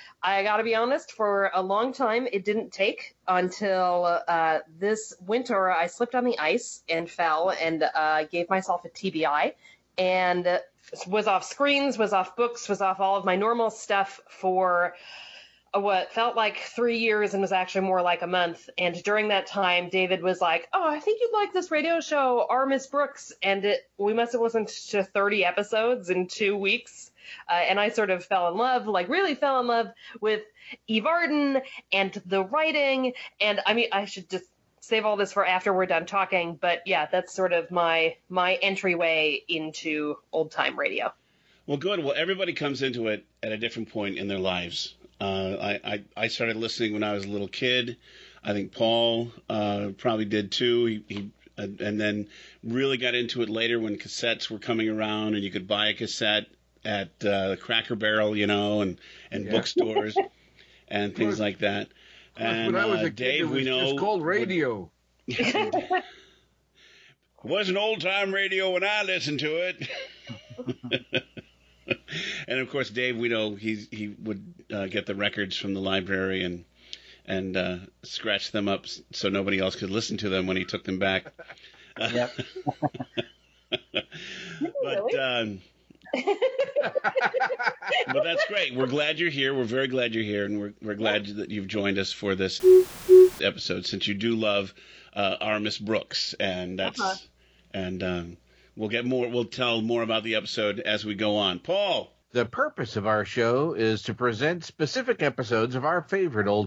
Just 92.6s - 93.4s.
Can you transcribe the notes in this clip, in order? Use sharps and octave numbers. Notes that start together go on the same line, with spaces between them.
F#4
F#4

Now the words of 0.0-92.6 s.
I got to be honest, for a long time it didn't take until uh, this winter I slipped on the ice and fell and uh, gave myself a TBI and was off screens, was off books, was off all of my normal stuff for what felt like three years and was actually more like a month. And during that time, David was like, "Oh, I think you'd like this radio show, Our Miss Brooks," and it, we must have listened to 30 episodes in two weeks. Uh, and I sort of fell in love, like really fell in love with Eve Arden and the writing. And I mean, I should just save all this for after we're done talking. But yeah, that's sort of my my entryway into old time radio. Well, good. Well, everybody comes into it at a different point in their lives. Uh, I, I I started listening when I was a little kid. I think Paul uh, probably did too. He, he and and then really got into it later when cassettes were coming around and you could buy a cassette at uh, the Cracker Barrel, you know, and and Yeah. bookstores and things like that. And when I was uh, a kid, Dave, it was we know just called radio. it wasn't old time radio when I listened to it. and of course, Dave, we know he's, he would uh, get the records from the library and and uh, scratch them up so nobody else could listen to them when he took them back. Yep. but um, but that's great. We're glad you're here. We're very glad you're here, and we're we're glad that you've joined us for this